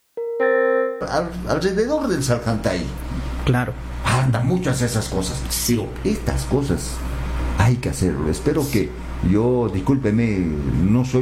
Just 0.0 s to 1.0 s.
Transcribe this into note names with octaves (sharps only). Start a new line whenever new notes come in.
A#4
C4 A#4 A6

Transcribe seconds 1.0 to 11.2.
alrededor del Sarjantay. Claro. Andan muchas esas cosas. Sí. estas cosas hay que hacerlo. Espero que yo, discúlpeme, no soy